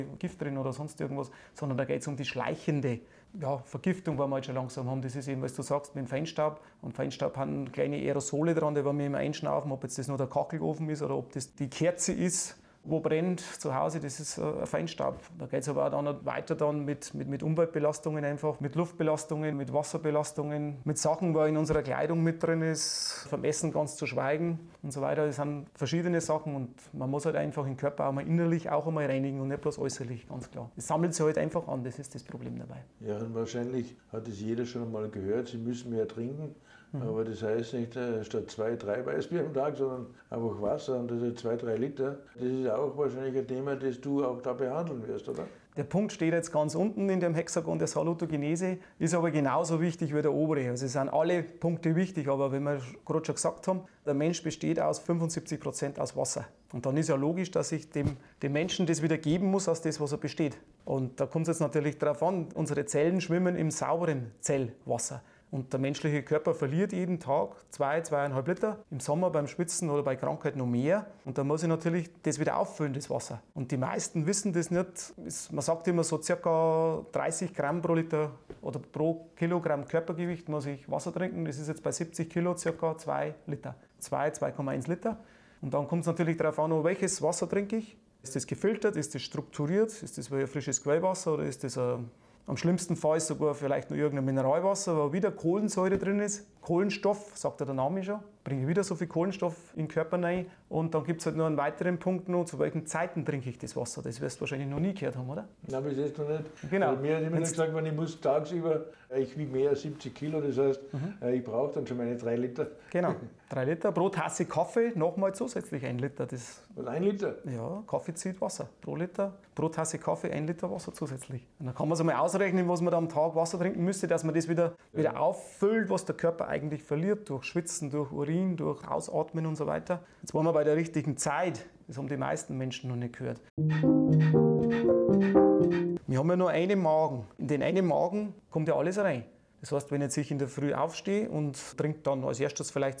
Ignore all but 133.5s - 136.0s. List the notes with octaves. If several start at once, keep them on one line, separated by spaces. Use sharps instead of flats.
D#3
C4 D#4
D#3
A#3 G4 A#4
A#3
F4 C5
G3
D#4 G4 C5
F3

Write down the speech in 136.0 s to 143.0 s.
Wir haben ja nur einen Magen. In den einen Magen kommt ja alles rein. Das heißt, wenn ich jetzt in der Früh aufstehe und trinke dann als erstes vielleicht